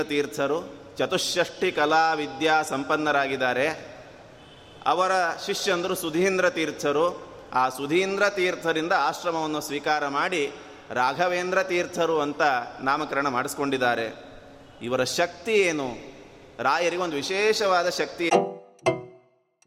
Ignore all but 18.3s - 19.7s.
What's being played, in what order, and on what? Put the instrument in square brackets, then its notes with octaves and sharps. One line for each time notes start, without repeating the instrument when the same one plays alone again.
[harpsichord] G3 A#3 B3 F4 G4 G#4
B2 E4 C6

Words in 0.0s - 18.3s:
ತೀರ್ಥರು ಚತುಷ್ಷಷ್ಟಿ ಕಲಾ ವಿದ್ಯಾ ಸಂಪನ್ನರಾಗಿದ್ದಾರೆ. ಅವರ ಶಿಷ್ಯಂದರು ಸುಧೀಂದ್ರ ತೀರ್ಥರು ಆ ಸುಧೀಂದ್ರ ತೀರ್ಥರಿಂದ ಆಶ್ರಮವನ್ನು ಸ್ವೀಕಾರ ಮಾಡಿ ರಾಘವೇಂದ್ರ ತೀರ್ಥರು ಅಂತ ನಾಮಕರಣ ಮಾಡಿಸ್ಕೊಂಡಿದ್ದಾರೆ. ಇವರ ಶಕ್ತಿ ಏನು? ರಾಯರಿಗೆ ಒಂದು ವಿಶೇಷವಾದ ಶಕ್ತಿ